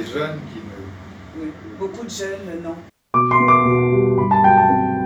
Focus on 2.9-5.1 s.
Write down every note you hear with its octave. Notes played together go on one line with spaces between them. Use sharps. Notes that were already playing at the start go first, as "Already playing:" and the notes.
B2 D6
C6
B3
D6
B2
G3
G2 B5
A5
F#3 G5
A5
C4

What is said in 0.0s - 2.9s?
les jeunes qui me. oui, beaucoup de jeunes, euh, non.